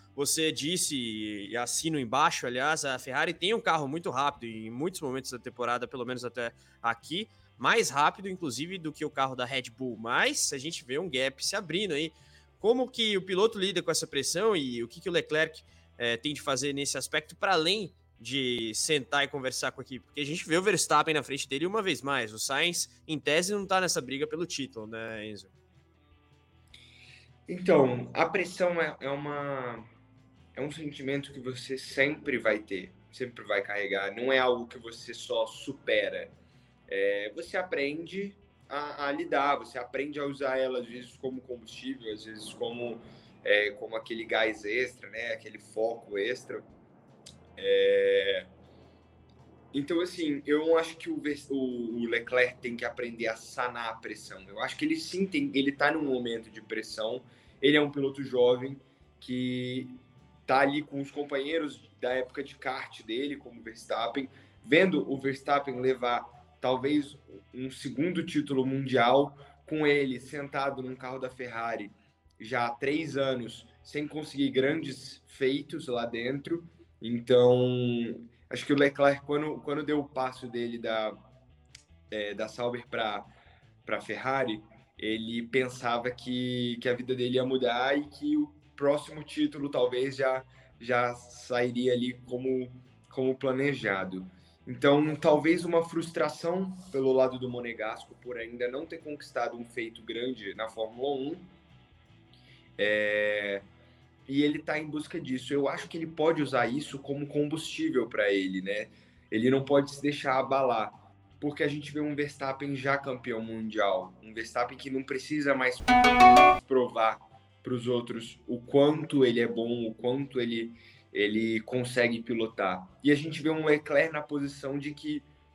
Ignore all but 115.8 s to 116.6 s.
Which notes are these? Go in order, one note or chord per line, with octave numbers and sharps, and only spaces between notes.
B3
B3
F#4
D4